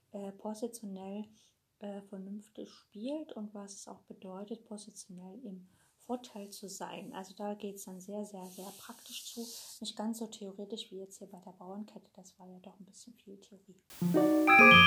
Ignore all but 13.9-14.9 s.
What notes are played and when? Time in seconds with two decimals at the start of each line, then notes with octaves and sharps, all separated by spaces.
14.02 F3
14.14 D#4 F#4 D5
14.47 G5 D#6 E6 G#6 D7
14.59 A#3 G#4 C5 D6 G#6 D#7
14.71 F#2 F3 D#6 G7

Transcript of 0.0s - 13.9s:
äh, positionell äh, vernünftig spielt und was es auch bedeutet, positionell im Vorteil zu sein. Also da geht es dann sehr, sehr, sehr praktisch zu. Nicht ganz so theoretisch wie jetzt hier bei der Bauernkette. Das war ja doch ein bisschen viel Theorie.